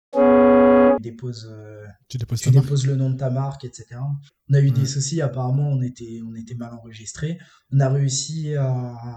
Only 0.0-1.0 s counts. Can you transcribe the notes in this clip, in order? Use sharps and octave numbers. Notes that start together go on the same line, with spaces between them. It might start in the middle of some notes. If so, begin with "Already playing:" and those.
B3 C#4 G#4